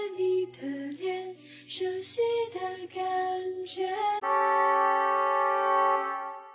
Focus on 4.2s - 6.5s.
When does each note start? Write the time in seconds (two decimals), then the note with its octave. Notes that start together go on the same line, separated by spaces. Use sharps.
4.22 C#4 G4 A4